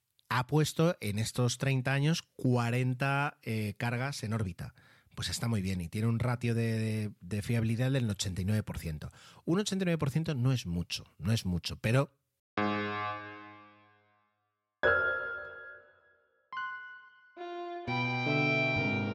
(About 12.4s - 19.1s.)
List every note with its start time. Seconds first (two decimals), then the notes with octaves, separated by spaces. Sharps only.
12.57 G#2
14.83 A#4 C5 D5 F6 G#6
16.53 C6 F#6
17.38 F4
17.88 B2 G5 B5
18.26 D3 E5
18.76 G#2 C3 G#3 A#4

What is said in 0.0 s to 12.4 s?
ha puesto en estos 30 años 40 eh, cargas en órbita. Pues está muy bien y tiene un ratio de, fiabilidad del 89%. Un 89% no es mucho, no es mucho, pero